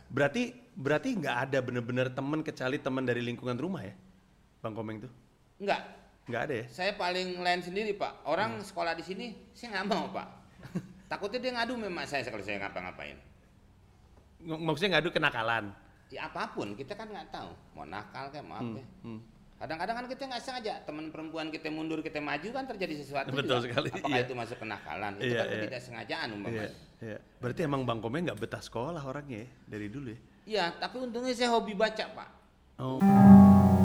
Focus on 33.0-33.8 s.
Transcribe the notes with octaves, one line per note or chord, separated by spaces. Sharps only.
G3
C#3
B2
F#2